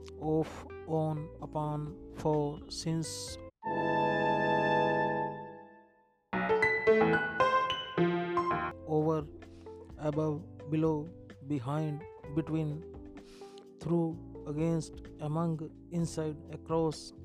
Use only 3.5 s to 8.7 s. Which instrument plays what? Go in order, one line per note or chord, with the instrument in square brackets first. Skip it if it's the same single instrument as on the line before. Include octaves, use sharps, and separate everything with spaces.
[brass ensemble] G1 G#3 E4 B4 G#5 A5
[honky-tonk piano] B1
A4
B6
A3
E2
F#6
C5
F#7
F3
C6
D#2